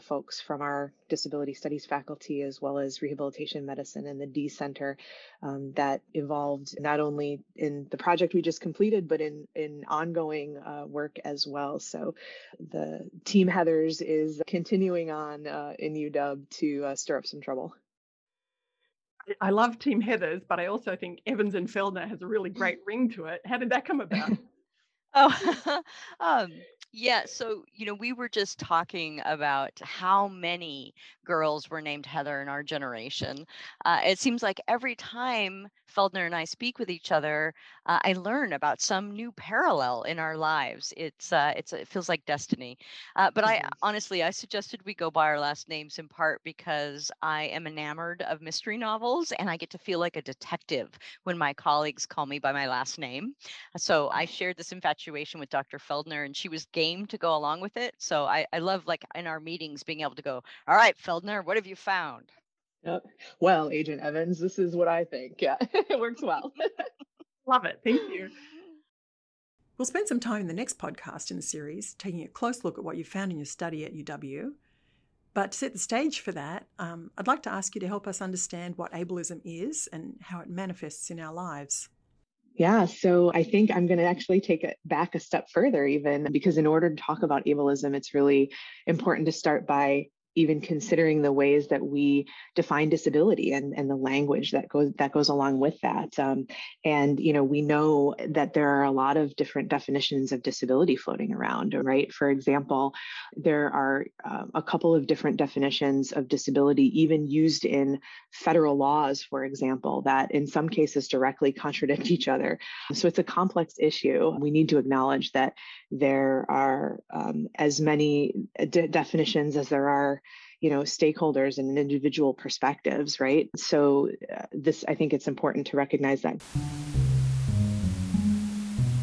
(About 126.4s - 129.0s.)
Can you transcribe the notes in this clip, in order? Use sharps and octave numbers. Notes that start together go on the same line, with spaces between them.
D3
C2
G#2
F#2
G#3
B2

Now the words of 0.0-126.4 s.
folks from our disability studies faculty, as well as rehabilitation medicine and the D Center um, that evolved not only in the project we just completed, but in, in ongoing uh, work as well. So the team Heathers is continuing on uh, in UW to uh, stir up some trouble. I love Team Heathers, but I also think Evans and Feldner has a really great ring to it. How did that come about? oh, um, yeah. So, you know, we were just talking about how many girls were named Heather in our generation. Uh, it seems like every time Feldner and I speak with each other, uh, I learn about some new parallel in our lives. It's uh, it's it feels like destiny. Uh, but I mm-hmm. honestly, I suggested we go by our last names in part because I am enamored of mystery novels, and I get to feel like a detective when my colleagues call me by my last name. So I shared this infatuation with Dr. Feldner, and she was game to go along with it. So I, I love like in our meetings being able to go, all right, Feldner, what have you found? Yep. Well, Agent Evans, this is what I think. Yeah, it works well. love it. Thank you. We'll spend some time in the next podcast in the series taking a close look at what you found in your study at UW. But to set the stage for that, um, I'd like to ask you to help us understand what ableism is and how it manifests in our lives. Yeah, so I think I'm going to actually take it back a step further, even because in order to talk about ableism, it's really important to start by even considering the ways that we define disability and, and the language that goes that goes along with that. Um, and you know, we know that there are a lot of different definitions of disability floating around. Right? For example, there are um, a couple of different definitions of disability, even used in federal laws, for example, that in some cases directly contradict each other. So it's a complex issue. We need to acknowledge that there are um, as many de- definitions as there are you know stakeholders and individual perspectives right? So uh, this i think it's important to recognize that